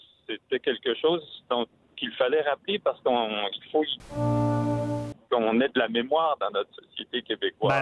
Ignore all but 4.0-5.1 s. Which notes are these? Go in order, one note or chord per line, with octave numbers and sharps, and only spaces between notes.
A#1 D4